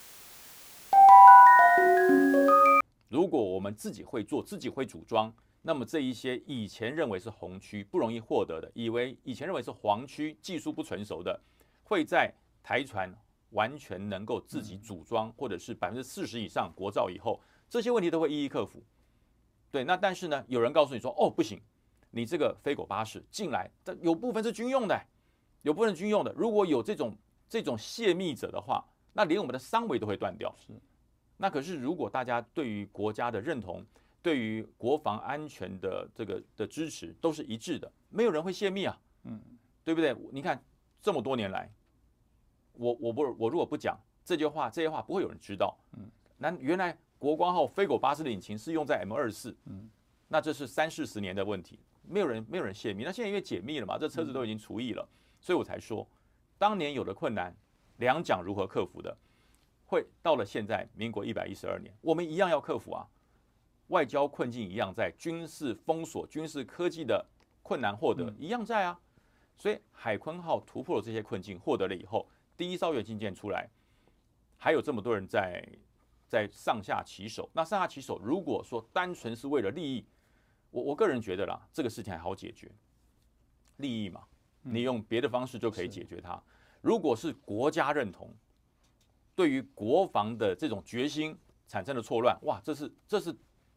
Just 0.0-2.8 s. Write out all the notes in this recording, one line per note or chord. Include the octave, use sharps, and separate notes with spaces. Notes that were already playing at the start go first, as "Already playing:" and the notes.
G5
B5
F#6
A#6
F5
F#4
G#6
C#4
C#5
D#6
D7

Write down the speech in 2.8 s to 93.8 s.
如果我们自己会做，自己会组装，那么这一些以前认为是红区不容易获得的，以为以前认为是黄区技术不成熟的，会在台船完全能够自己组装，或者是百分之四十以上国造以后，这些问题都会一一克服。对，那但是呢，有人告诉你说，哦，不行，你这个飞狗巴士进来，这有部分是军用的，有部分军用的，如果有这种这种泄密者的话，那连我们的三维都会断掉。是，那可是如果大家对于国家的认同，对于国防安全的这个的支持都是一致的，没有人会泄密啊，嗯，对不对？你看这么多年来，我我不我如果不讲这句话，这些话不会有人知道，嗯，那原来国光号飞狗巴士的引擎是用在 M 二四，嗯，那这是三四十年的问题，没有人没有人泄密，那现在因为解密了嘛，这车子都已经除役了，所以我才说，当年有的困难，两蒋如何克服的，会到了现在民国一百一十二年，我们一样要克服啊。外交困境一样在，军事封锁、军事科技的困难获得一样在啊，所以海鲲号突破了这些困境，获得了以后，第一艘远进舰出来，还有这么多人在在上下其手。那上下其手，如果说单纯是为了利益，我我个人觉得啦，这个事情还好解决，利益嘛，你用别的方式就可以解决它。如果是国家认同，对于国防的这种决心产生了错乱，哇，这是这是。